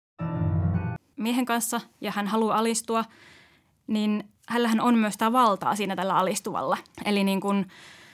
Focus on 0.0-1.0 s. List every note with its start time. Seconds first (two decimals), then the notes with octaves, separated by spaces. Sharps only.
0.19 E1 E3 D#4 D5 A5 E6
0.34 F#2 A2 D#3
0.48 B1
0.60 F3 F#3 B3
0.73 A#2 G4 A5 F#6 C#7 D#7